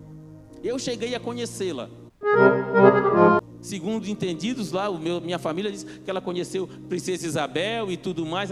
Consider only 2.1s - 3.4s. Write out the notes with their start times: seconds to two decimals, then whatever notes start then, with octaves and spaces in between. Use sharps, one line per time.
2.24 G#4
2.34 C3 G3 A#4
2.74 C3 G3 A#4
2.84 G#4
2.94 G#4
3.03 G4
3.13 G#2 F3 G#3 F4